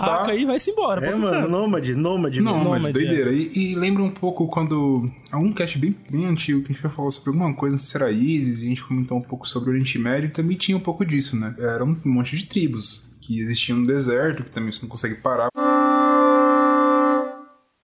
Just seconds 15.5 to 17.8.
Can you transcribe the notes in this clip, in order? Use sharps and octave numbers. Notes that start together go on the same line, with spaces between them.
C4 D4